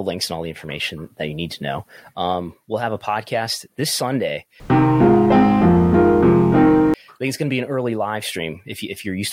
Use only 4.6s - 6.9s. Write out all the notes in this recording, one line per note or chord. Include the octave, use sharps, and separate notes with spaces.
C3 D#3 C4
G#2 G#3 F4
G#2 G#3 C4 G#4 C5
F2 F3 A#3
D#3 G#3 F4 A#4
C3 F3 G#3
D#3 C4 D#4 A#4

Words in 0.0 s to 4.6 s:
the links and all the information that you need to know. Um, we'll have a podcast this Sunday.